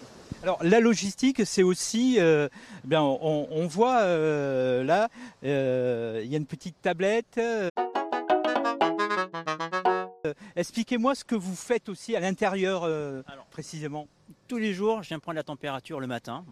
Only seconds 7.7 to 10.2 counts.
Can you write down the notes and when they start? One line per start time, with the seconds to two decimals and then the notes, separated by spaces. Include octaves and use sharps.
7.77 B3 F#4 A#4
7.95 C#4 E4 G#4
8.12 B3 E4 G#4
8.30 D#4 F#4
8.44 B3 D#4
8.55 C#4 E4
8.64 A#3
8.81 E3 E4 G#4
8.99 G#3
9.09 G#3
9.16 F#3
9.34 E3
9.47 D#3
9.59 E3
9.72 F#3
9.85 F#3 F#4 A#4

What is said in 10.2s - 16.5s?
Expliquez-moi ce que vous faites aussi à l'intérieur précisément tous les jours, je viens prendre la température le matin.